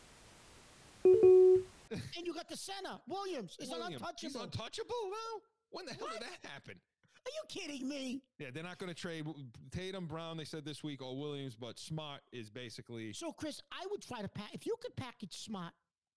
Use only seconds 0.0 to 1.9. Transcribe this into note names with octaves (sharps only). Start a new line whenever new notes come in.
F#4
A4
F#4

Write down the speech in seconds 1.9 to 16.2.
and you got the center Williams. Is an Williams, He's untouchable. untouchable now? When the hell What? did that happen? Are you kidding me? Yeah, they're not going to trade Tatum, Brown. They said this week, or Williams, but Smart is basically So, Chris, I would try to pack. If you could package smart,